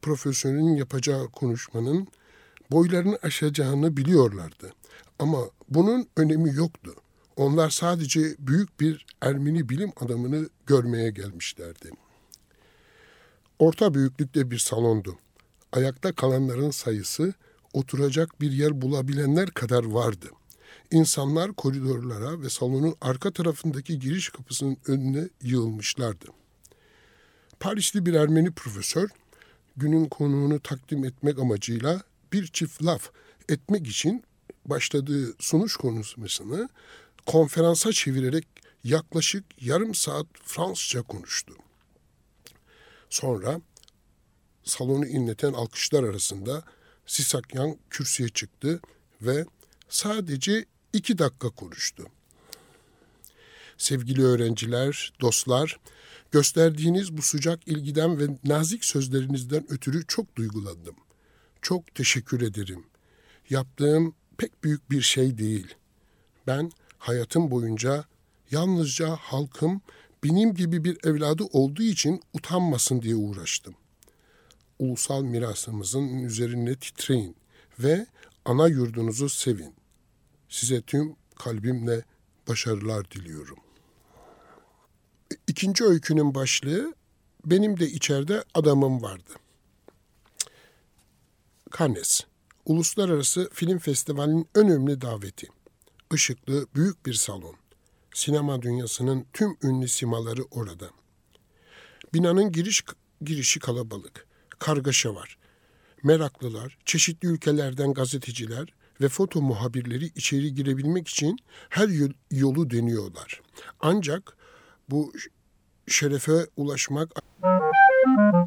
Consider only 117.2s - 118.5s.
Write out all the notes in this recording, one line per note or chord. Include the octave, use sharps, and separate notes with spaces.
F#3
D#3
G5
C5
C4
G#3
F3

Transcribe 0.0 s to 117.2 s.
profesörün yapacağı konuşmanın boylarını aşacağını biliyorlardı. Ama bunun önemi yoktu. Onlar sadece büyük bir Ermeni bilim adamını görmeye gelmişlerdi. Orta büyüklükte bir salondu. Ayakta kalanların sayısı oturacak bir yer bulabilenler kadar vardı. İnsanlar koridorlara ve salonun arka tarafındaki giriş kapısının önüne yığılmışlardı. Parisli bir Ermeni profesör günün konuğunu takdim etmek amacıyla bir çift laf etmek için başladığı sunuş konuşmasını konferansa çevirerek yaklaşık yarım saat Fransızca konuştu. Sonra salonu inleten alkışlar arasında Sisakyan kürsüye çıktı ve sadece iki dakika konuştu. Sevgili öğrenciler, dostlar, gösterdiğiniz bu sıcak ilgiden ve nazik sözlerinizden ötürü çok duygulandım. Çok teşekkür ederim. Yaptığım pek büyük bir şey değil. Ben hayatım boyunca yalnızca halkım benim gibi bir evladı olduğu için utanmasın diye uğraştım. Ulusal mirasımızın üzerine titreyin ve ana yurdunuzu sevin. Size tüm kalbimle başarılar diliyorum. İkinci öykünün başlığı benim de içeride adamım vardı. Cannes, Uluslararası Film Festivali'nin önemli daveti. Işıklı büyük bir salon. Sinema dünyasının tüm ünlü simaları orada. Binanın giriş girişi kalabalık. Kargaşa var. Meraklılar, çeşitli ülkelerden gazeteciler ve foto muhabirleri içeri girebilmek için her yolu deniyorlar. Ancak bu şerefe ulaşmak